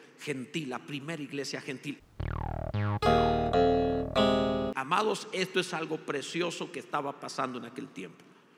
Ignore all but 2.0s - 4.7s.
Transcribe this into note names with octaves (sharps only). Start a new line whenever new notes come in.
D#1
G#2
D#1 D#2 G#4
F2
C3 G#3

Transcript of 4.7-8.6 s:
Amados, esto es algo precioso que estaba pasando en aquel tiempo.